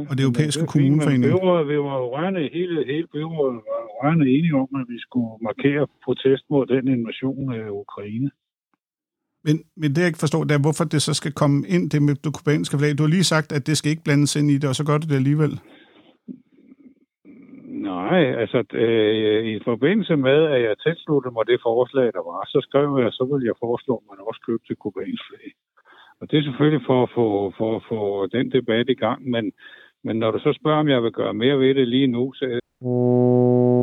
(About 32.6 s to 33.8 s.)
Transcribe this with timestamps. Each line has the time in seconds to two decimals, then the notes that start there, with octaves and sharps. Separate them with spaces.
32.84 B2